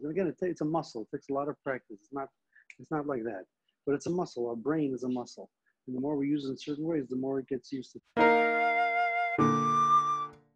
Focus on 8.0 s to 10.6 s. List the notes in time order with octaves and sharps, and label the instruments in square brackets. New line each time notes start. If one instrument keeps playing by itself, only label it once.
[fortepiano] A#3 D#4 A#4 [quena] F5
[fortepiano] A#2 D3 [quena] D6